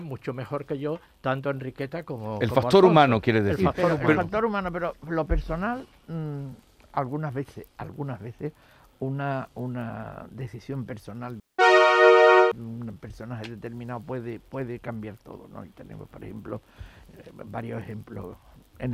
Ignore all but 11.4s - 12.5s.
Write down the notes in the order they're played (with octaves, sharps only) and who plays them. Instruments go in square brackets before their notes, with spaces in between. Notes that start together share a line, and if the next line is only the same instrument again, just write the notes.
[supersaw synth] F#4 A#4 D#5